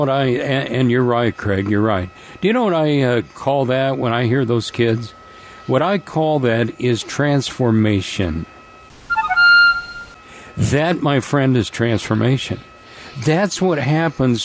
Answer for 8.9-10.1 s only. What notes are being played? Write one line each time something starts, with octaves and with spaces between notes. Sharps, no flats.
F6
A5
D#6
F#5
F6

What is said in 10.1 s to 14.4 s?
That, my friend, is transformation. That's what happens